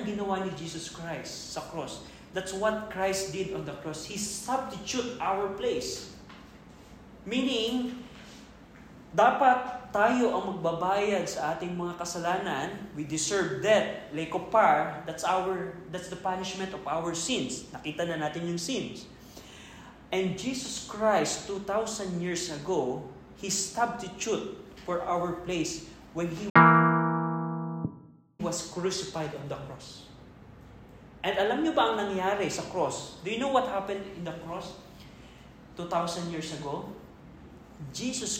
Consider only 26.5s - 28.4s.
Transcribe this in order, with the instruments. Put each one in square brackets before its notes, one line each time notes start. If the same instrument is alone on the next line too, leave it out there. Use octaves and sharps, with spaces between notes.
[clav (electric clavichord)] E3 A#3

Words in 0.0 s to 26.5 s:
ginawa ni Jesus Christ sa cross. That's what Christ did on the cross. He substitute our place. Meaning, dapat tayo ang magbabayad sa ating mga kasalanan. We deserve death, fire. That's our that's the punishment of our sins. Nakita na natin yung sins. And Jesus Christ 2000 years ago, he substitute for our place when he